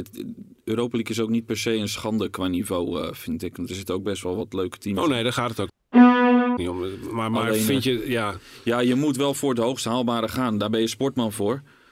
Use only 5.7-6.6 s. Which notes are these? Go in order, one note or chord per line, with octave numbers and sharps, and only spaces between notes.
B3